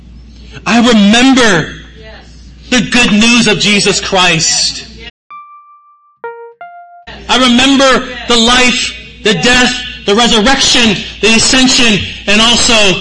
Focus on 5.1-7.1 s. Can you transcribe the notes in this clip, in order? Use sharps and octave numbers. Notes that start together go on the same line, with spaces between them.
D6
A#4
F5